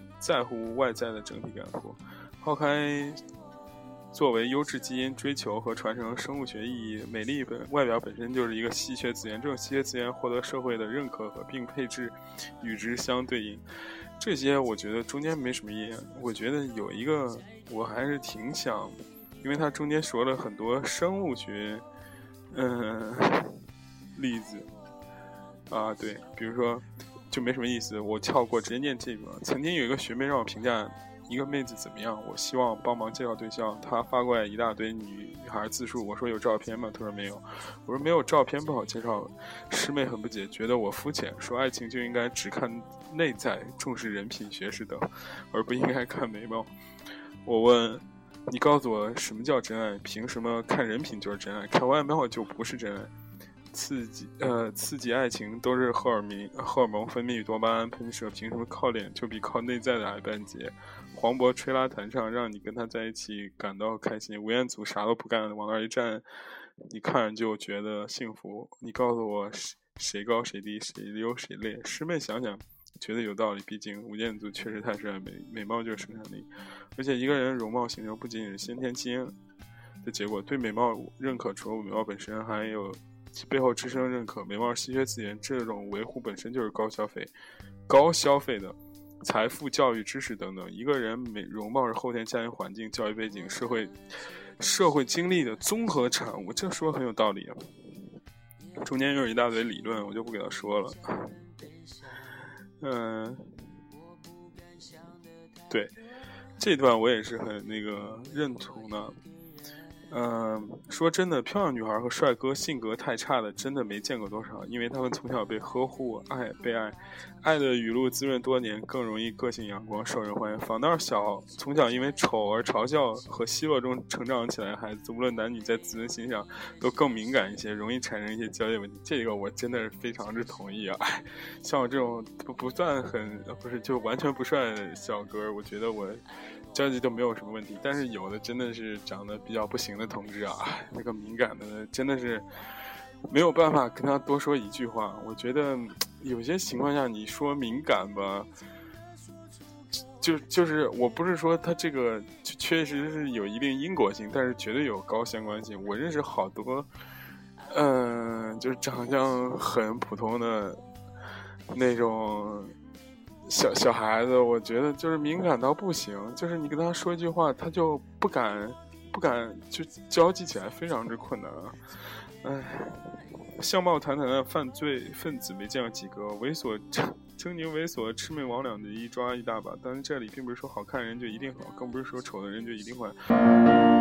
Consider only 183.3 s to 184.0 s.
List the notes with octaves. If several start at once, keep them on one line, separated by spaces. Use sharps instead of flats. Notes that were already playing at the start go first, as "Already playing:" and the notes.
Already playing: A#1 A#3
A#2
D3 A#3